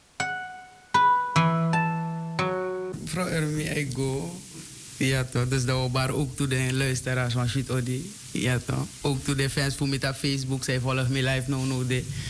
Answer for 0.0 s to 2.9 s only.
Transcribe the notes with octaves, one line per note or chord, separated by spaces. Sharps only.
F#5
B4
E3
A5
F#3